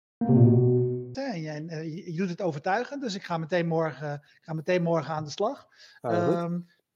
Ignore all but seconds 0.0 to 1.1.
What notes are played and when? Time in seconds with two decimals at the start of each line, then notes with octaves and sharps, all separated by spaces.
0.21 A#3
0.29 C3
0.37 A#2
0.44 B2